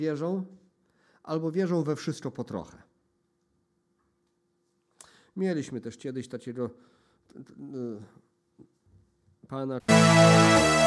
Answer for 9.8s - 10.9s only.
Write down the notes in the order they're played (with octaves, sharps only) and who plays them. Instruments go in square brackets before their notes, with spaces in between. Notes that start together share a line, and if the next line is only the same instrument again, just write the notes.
[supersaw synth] A2 E3 E5
D#2 E5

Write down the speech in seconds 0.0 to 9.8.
wierzą, albo wierzą we wszystko po trochę. Mieliśmy też kiedyś takiego pana,